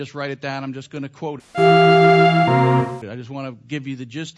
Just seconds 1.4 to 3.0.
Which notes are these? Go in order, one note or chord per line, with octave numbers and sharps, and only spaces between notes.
E3 G4 F5
C3 A#3 F#4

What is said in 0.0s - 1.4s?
Just write it down. I'm just going to quote